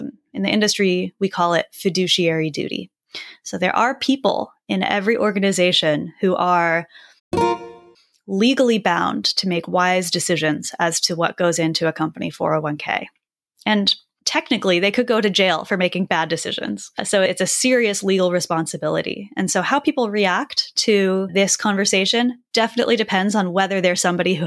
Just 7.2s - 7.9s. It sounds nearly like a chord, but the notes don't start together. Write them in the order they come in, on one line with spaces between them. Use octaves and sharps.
F#4 A#4 F4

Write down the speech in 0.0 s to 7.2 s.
And in the industry, we call it fiduciary duty. So there are people in every organization who are